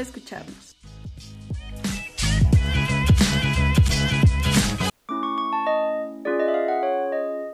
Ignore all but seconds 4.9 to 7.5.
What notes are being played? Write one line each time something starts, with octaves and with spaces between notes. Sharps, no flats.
A3 C#4 E4 D6
C#6
C#6
A5
D#5
C#4 F4 G#4 D5
D#5
E5
F5
F#5
C#5
D#5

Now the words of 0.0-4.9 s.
escucharnos.